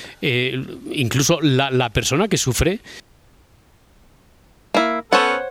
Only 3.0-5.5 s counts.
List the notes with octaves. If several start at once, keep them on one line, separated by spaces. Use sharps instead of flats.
A#3 E4
B3 C#4 A4 C5 C#5 F#5